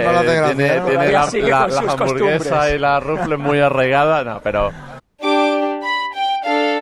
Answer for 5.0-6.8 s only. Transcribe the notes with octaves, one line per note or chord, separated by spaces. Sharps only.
D4 G4 D6
B5
G5
D4 A4 F5